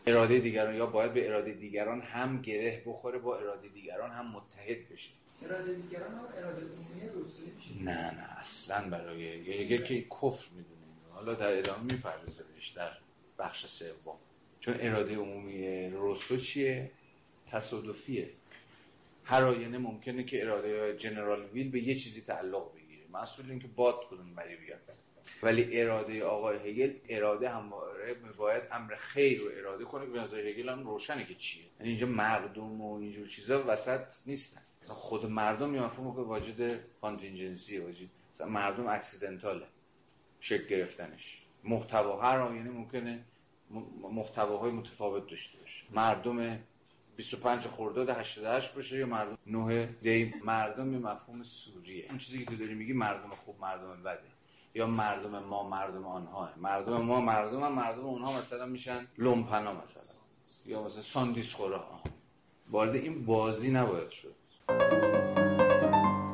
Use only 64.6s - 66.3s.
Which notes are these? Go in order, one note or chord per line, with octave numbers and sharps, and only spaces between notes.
A#1 C5
C#5
G#2 E3 C#5
C5
G1 C#5
G2 D#3 C#5
G1 C5
C#5
G2 D#3 D#5
A5
G1 C6